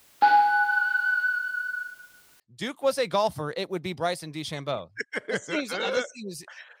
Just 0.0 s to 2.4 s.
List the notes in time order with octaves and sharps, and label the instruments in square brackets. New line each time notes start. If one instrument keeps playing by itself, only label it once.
[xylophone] G#5 [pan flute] F#6